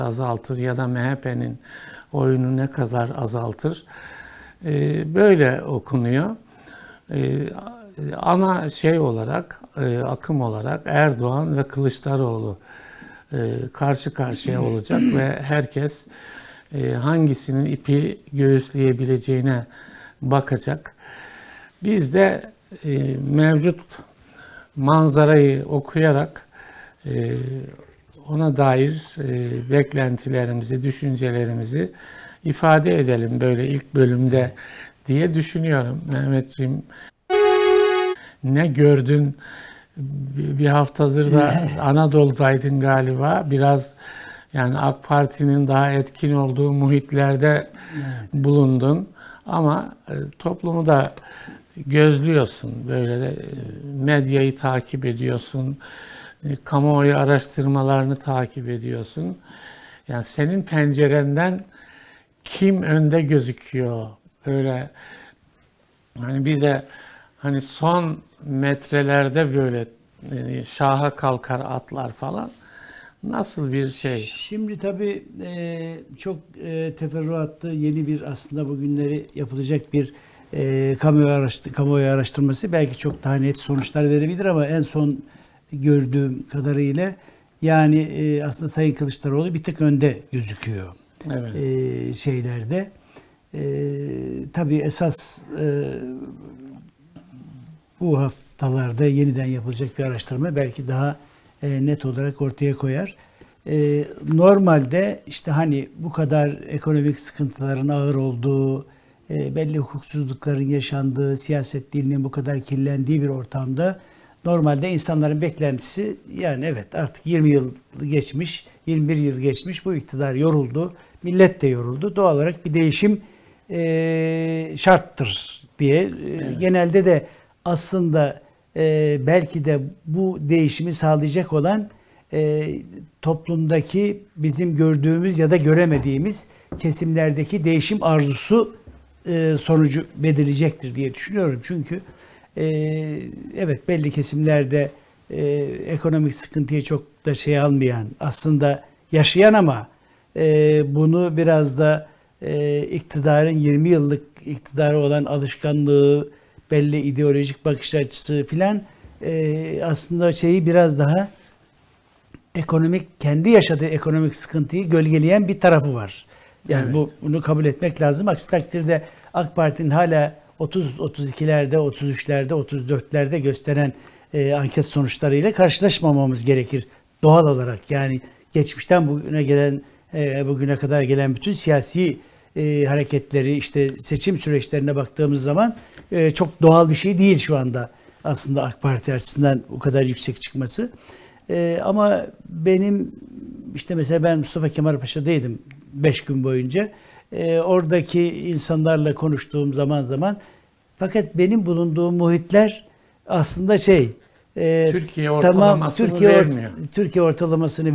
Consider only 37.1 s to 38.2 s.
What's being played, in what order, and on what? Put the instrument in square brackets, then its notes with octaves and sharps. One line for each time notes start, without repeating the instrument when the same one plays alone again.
[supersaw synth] F#4 G#4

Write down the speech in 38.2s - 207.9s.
ne gördün? Bir haftadır da Anadolu'daydın galiba. Biraz Yani AK Parti'nin daha etkin olduğu muhitlerde bulundun ama e, toplumu da gözlüyorsun. Böyle e, medyayı takip ediyorsun. E, Kamuoyu araştırmalarını takip ediyorsun. Yani senin pencerenden kim önde gözüküyor? Böyle hani bir de hani son metrelerde böyle e, şaha kalkar atlar falan. Nasıl bir şey? Şimdi tabii e, çok e, teferruatlı yeni bir aslında bugünleri yapılacak bir e, kamuoyu, araştır, kamuoyu araştırması belki çok daha net sonuçlar verebilir ama en son gördüğüm kadarıyla yani e, aslında Sayın Kılıçdaroğlu bir tık önde gözüküyor Evet. e, şeylerde. E, tabii esas e, bu haftalarda yeniden yapılacak bir araştırma belki daha e, net olarak ortaya koyar. E, normalde işte hani bu kadar ekonomik sıkıntıların ağır olduğu, e, belli hukuksuzlukların yaşandığı, siyaset dilinin bu kadar kirlendiği bir ortamda normalde insanların beklentisi yani evet artık 20 yıl geçmiş, 21 yıl geçmiş bu iktidar yoruldu, millet de yoruldu. Doğal olarak bir değişim e, şarttır diye e, genelde de aslında e, belki de bu değişimi sağlayacak olan e, toplumdaki bizim gördüğümüz ya da göremediğimiz kesimlerdeki değişim arzusu e, sonucu belirleyecektir diye düşünüyorum. Çünkü e, evet belli kesimlerde e, ekonomik sıkıntıya çok da şey almayan aslında yaşayan ama e, bunu biraz da e, iktidarın 20 yıllık iktidarı olan alışkanlığı, belli ideolojik bakış açısı filan e, aslında şeyi biraz daha ekonomik kendi yaşadığı ekonomik sıkıntıyı gölgeleyen bir tarafı var. Yani Evet. bu bunu kabul etmek lazım. Aksi takdirde AK Parti'nin hala 30 32'lerde, 33'lerde, 34'lerde gösteren e, anket sonuçlarıyla karşılaşmamamız gerekir doğal olarak. Yani geçmişten bugüne gelen e, bugüne kadar gelen bütün siyasi e, hareketleri işte seçim süreçlerine baktığımız zaman e, çok doğal bir şey değil şu anda aslında AK Parti açısından bu kadar yüksek çıkması. E, ama benim işte mesela ben Mustafa Kemal Paşa'daydım 5 gün boyunca. E, oradaki insanlarla konuştuğum zaman zaman fakat benim bulunduğum muhitler aslında şey e, Türkiye ortalamasını Türkiye ort- vermiyor. Türkiye ortalamasını